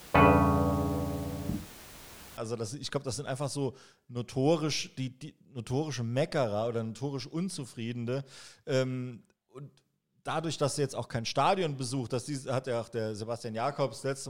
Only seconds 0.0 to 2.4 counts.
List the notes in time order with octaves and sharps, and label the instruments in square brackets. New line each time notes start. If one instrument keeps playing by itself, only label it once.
[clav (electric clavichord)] E2 G2 C#3 A4 B4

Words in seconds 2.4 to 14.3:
Also das, ich glaube, das sind einfach so notorisch, die, die notorische Meckerer oder notorisch Unzufriedene. Ähm, und dadurch, dass jetzt auch kein Stadion besucht, das hat ja auch der Sebastian Jakobs letzte